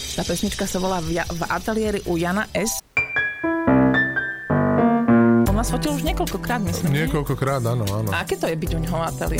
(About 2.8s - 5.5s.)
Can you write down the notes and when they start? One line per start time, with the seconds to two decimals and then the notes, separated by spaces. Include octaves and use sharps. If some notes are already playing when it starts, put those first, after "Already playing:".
2.97 D7
3.16 G#6
3.43 E4
3.67 C2
3.94 A6
4.16 G6
4.50 G1
4.78 A#3
5.08 A#2